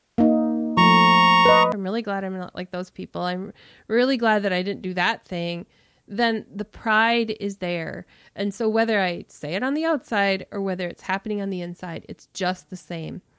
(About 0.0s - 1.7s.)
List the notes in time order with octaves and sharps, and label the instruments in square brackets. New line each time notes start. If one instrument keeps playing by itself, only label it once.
[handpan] A#3 D#4
[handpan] F3 A3 [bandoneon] A#5 C#6
[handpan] B4 D#5